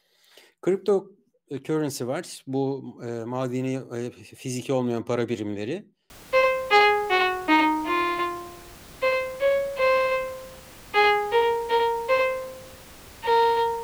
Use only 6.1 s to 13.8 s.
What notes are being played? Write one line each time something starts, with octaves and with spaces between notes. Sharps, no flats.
C5
G#4
F#4
D#4
F4
C5
C#5
C5
G#4
A#4
A#4
C5
A#4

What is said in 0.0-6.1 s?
Kripto currency var. Bu e, madeni e, fiziki olmayan para birimleri,